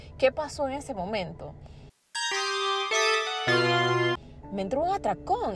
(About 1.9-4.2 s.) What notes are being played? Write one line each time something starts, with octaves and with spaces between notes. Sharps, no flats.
A#5 G6 G#6
G4 C6 D6 D#6
A4 E5 D6 D#6
F#5
B2 F4 C6